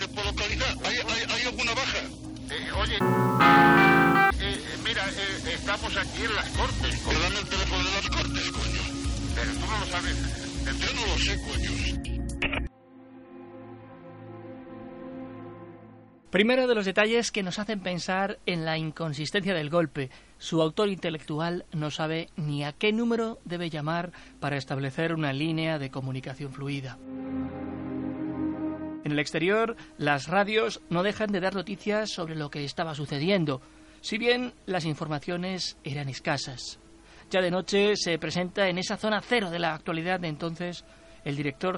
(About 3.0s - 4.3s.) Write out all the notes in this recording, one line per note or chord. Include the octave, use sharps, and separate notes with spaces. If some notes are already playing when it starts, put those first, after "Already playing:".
Already playing: C2 B2 F#3 A4
E2 C#3 F3 A3 G#4
G4
G4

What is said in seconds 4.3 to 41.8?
eh, mira, eh, estamos aquí en las Cortes. Pero dame el teléfono de las Cortes, coño. Pero tú no lo sabes. Yo no lo sé, coño. Primero de los detalles que nos hacen pensar en la inconsistencia del golpe. Su autor intelectual no sabe ni a qué número debe llamar para establecer una línea de comunicación fluida. En el exterior, las radios no dejan de dar noticias sobre lo que estaba sucediendo, si bien las informaciones eran escasas. Ya de noche se presenta en esa zona cero de la actualidad de entonces el director